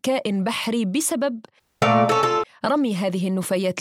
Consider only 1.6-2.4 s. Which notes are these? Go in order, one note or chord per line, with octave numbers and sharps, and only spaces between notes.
A#2 A3 D5 F5
C#4 A4
F4 A4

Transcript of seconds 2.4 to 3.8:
رمي هذه النفايات